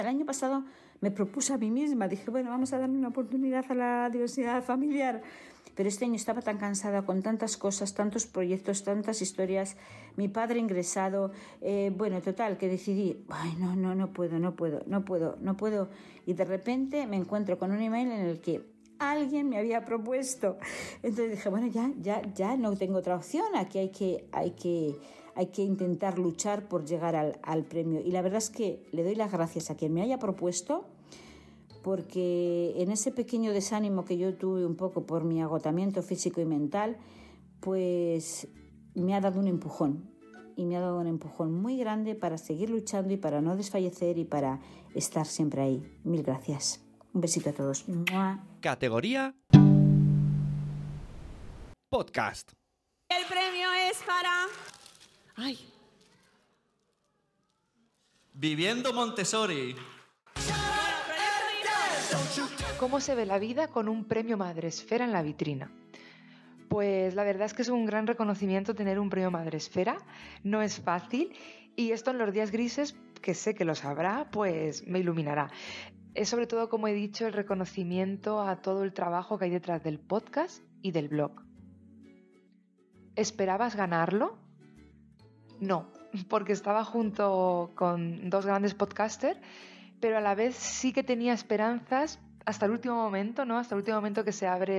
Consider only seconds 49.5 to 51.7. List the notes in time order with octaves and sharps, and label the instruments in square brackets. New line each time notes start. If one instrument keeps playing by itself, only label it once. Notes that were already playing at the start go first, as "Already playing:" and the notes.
[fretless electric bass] D3 G3 D4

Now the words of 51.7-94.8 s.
Podcast. El premio es para... Ay, Viviendo Montessori. ¿Cómo se ve la vida con un premio Madresfera en la vitrina? Pues la verdad es que es un gran reconocimiento tener un premio Madresfera, no es fácil y esto en los días grises, que sé que lo sabrá, pues me iluminará. Es sobre todo, como he dicho, el reconocimiento a todo el trabajo que hay detrás del podcast y del blog. ¿Esperabas ganarlo? No, porque estaba junto con dos grandes podcasters, pero a la vez sí que tenía esperanzas hasta el último momento, ¿no? Hasta el último momento que se abre